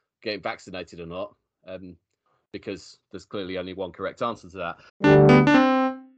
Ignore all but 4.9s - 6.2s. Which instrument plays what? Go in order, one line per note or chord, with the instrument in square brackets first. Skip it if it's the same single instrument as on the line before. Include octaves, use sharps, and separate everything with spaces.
[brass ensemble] D2 D3 G3 [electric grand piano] D4
[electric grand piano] B3
D4
C4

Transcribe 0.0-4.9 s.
getting vaccinated or not, um, because there's clearly only one correct answer to that.